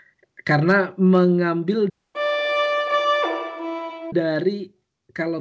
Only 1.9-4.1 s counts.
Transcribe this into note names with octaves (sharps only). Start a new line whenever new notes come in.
D5
D5
E4
E4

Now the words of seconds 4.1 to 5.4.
dari kalau